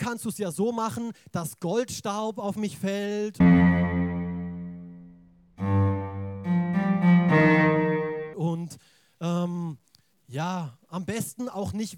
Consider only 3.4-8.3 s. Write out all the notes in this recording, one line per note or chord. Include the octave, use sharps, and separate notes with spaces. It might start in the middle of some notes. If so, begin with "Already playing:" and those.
Already playing: F2
G2
F3
G3
F3
D#3